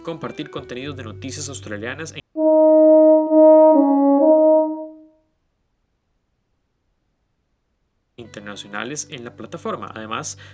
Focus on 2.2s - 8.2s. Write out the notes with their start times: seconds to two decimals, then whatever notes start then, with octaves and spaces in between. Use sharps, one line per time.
2.38 D#4
3.29 D#4
3.75 C#4
4.21 D#4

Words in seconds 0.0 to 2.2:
compartir contenidos de noticias australianas e